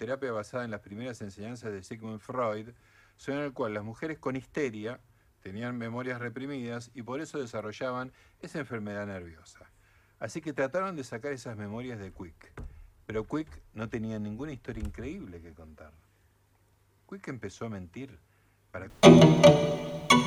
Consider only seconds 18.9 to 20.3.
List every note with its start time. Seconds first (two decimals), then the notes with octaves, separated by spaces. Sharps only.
19.03 E2 A#2 G3 G#3
19.22 D#3
19.44 D3 D4
20.10 B4 A5 C#6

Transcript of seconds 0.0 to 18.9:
terapia basada en las primeras enseñanzas de Sigmund Freud, según el cual las mujeres con histeria tenían memorias reprimidas y por eso desarrollaban esa enfermedad nerviosa. Así que trataron de sacar esas memorias de Quick. Pero Quick no tenía ninguna historia increíble que contar. Quick empezó a mentir para